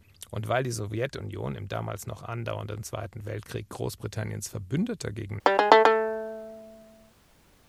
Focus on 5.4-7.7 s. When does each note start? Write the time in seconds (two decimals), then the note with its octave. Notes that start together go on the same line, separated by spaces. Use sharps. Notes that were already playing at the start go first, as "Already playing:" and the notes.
5.46 G3
5.59 G#3
5.72 A3
5.85 A3